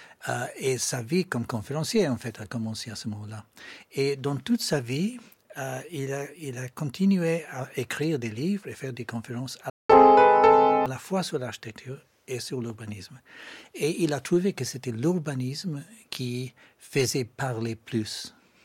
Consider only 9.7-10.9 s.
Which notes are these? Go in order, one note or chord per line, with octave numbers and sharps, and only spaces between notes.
G#3 C4 G#4 A4
B4
A4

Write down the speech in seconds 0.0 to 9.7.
Euh, et sa vie comme conférencier, en fait, a commencé à ce moment-là. Et dans toute sa vie, euh, il, a, il a continué à écrire des livres et faire des conférences à